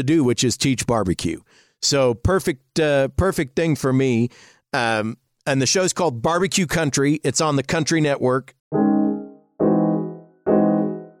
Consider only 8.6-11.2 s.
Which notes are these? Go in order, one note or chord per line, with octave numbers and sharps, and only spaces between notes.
D#3 G#3 C#4
E3 G#3 C4 D#4 F#4
E3 G#3 C4 D#4 F#4